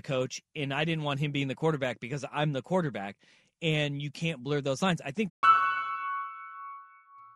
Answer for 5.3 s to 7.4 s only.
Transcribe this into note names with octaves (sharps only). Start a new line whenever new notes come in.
C#6 E6 F#6